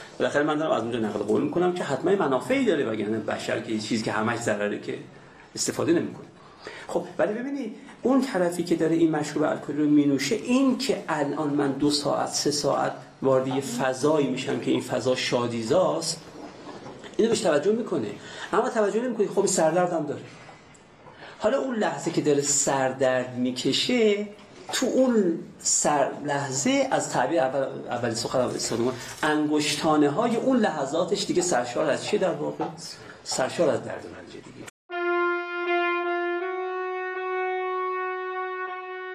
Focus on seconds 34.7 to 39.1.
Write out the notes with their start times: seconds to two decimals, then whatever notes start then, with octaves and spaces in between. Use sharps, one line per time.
34.91 F4
35.66 F4
36.04 F4
36.41 F#4
37.16 F#4
38.67 F#4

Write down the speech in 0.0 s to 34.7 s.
بالاخره من دارم از اونجا نقل قول می‌کنم که حتما منافعی داره وگرنه بشر که چیزی که همش ضرره که استفاده نمی‌کنه. خب ولی ببینید اون طرفی که داره این مشروب الکلی رو مینوشه این که الان من دو ساعت سه ساعت وارد یه فضایی میشم که این فضا شادیزاست اینو بهش توجه می‌کنه اما توجه نمی‌کنه خب سردرد هم داره. حالا اون لحظه که داره سردرد می‌کشه تو اون سر لحظه از تعبیر اول اول سخن استادم انگشتانه های اون لحظاتش دیگه سرشار از چه در واقع؟ سرشار از درد رنج دیگه.